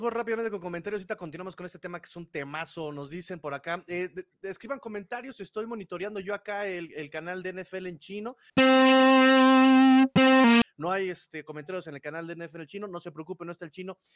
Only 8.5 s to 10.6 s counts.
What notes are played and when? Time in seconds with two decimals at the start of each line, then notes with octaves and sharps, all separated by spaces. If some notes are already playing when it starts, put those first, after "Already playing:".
8.58 C4
10.17 C4
10.44 A#3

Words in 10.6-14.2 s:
No hay este, comentarios en el canal de NFL en chino. No se preocupen, no está el chino.